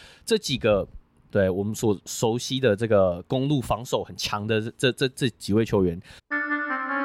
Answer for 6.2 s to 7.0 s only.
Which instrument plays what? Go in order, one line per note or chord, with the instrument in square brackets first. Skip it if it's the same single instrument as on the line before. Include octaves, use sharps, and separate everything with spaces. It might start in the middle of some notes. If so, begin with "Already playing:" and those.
[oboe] D4 [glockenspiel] F6 A6 C#7
[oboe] D4
C4
[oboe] C#4 [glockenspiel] F6 A6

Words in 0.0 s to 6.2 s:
这几个。对我们所熟悉的这个公路防守很强的这这这，几位球员，